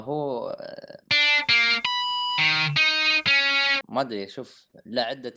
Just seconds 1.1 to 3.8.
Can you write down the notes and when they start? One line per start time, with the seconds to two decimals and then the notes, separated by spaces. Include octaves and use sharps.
1.11 D4
1.49 A#3
1.85 B5
2.38 D#3
2.77 D#4
3.27 C#4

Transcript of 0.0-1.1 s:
هو آه،